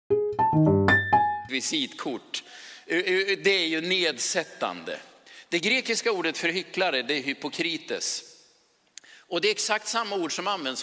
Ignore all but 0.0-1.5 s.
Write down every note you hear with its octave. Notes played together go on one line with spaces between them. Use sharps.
G#4
A5
D#3
G2
A6
G#5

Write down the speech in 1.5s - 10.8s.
visitkort. Det är ju nedsättande. Det grekiska ordet för hycklare, det är hypokrites. Och det är exakt samma ord som används